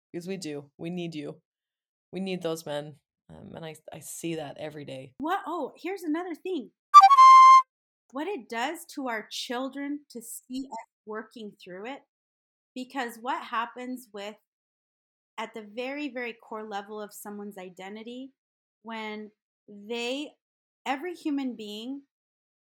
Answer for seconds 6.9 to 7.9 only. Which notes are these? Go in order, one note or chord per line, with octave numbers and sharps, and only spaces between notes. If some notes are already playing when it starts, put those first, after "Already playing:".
D6
G5
C#6
C6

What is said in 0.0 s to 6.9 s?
Because we do. We need you. We need those men. Um, and I, I see that every day. What? Oh, here's another thing.